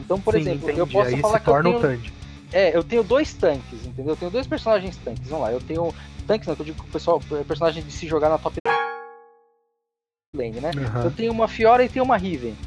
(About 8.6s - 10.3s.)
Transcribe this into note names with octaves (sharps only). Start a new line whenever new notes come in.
A#4 G5 G#5 C#6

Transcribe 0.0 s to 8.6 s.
Então, por Sim, exemplo, entendi. eu posso aí falar que eu tenho... Tandy. É, eu tenho dois tanques, entendeu? Eu tenho dois personagens tanques. Vamos lá, eu tenho tanques, não, que eu digo que o pessoal, é personagem de se jogar na top